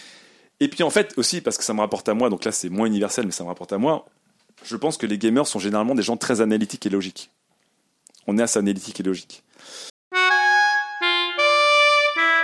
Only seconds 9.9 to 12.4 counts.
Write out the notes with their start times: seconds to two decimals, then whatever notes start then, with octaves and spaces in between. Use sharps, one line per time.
10.14 F#4
10.30 G#5
11.02 F4
11.39 D5
12.17 E4